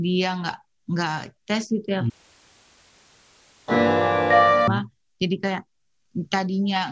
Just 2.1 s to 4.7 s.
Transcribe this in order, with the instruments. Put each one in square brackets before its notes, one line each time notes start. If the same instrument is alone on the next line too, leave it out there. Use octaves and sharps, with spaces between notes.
[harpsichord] G2 A#2 D3 [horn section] E3 F3 D4
[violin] D5 [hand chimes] F5 A#6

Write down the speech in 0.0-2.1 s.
dia nggak nggak tes gitu ya hmm.